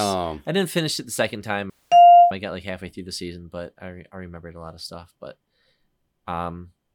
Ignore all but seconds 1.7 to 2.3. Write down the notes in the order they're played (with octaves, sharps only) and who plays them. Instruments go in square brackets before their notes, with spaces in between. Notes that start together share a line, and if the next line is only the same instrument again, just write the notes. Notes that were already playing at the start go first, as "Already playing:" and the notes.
[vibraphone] F5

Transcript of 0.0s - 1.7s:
I didn't finish it the second time.